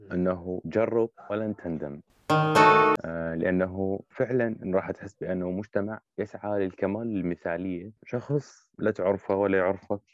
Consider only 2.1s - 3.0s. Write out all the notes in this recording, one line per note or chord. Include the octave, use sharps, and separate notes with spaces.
D#3
A3 D#4 F#4 A4